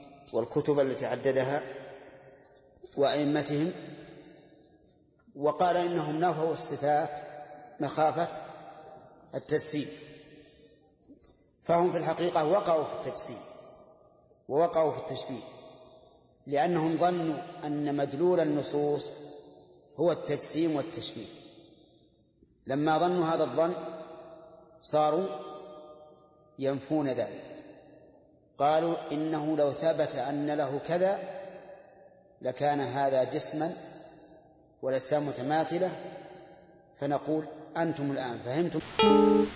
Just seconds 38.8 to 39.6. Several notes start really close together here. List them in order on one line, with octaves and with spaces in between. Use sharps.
A4 G#3 G#4 D4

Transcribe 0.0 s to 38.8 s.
والكتب التي عددها وأئمتهم وقال إنهم نفوا الصفات مخافة التجسيم. فهم في الحقيقة وقعوا في التجسيم ووقعوا في التشبيه لأنهم ظنوا أن مدلول النصوص هو التجسيم والتشبيه. لما ظنوا هذا الظن صاروا ينفون ذلك. قالوا إنه لو ثبت أن له كذا لكان هذا جسما والأجسام متماثلة فنقول أنتم الآن فهمتم